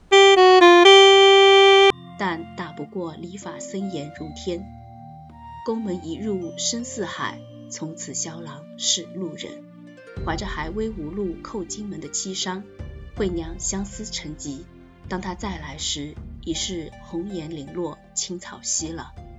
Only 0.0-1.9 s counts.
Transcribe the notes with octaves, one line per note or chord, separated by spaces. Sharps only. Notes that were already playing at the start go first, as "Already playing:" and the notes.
G4
F#4
F4
G4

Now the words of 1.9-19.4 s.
但大不过礼法森严如天。宫门一入深似海，从此萧郎是路人。怀着还危无路叩金门的凄伤，惠娘相思成疾。当他再来时，已是红颜零落，青草稀了。